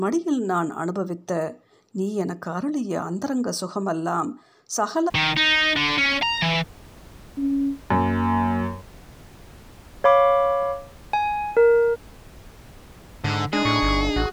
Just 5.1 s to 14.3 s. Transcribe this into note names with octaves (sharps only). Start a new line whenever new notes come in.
D#3
D#4
D3
C#4
A#5
E3
C#4
F#2 A#3
C#5 F5 B5 D6
G#5
A#4
G#2 D3
G#3 D4 D#4 G#4
A2 C#6
G1
A1 F#4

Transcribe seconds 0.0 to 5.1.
மடியில் நான் அனுபவித்த நீ எனக்கு அருளிய அந்தரங்க சுகமெல்லாம் சகல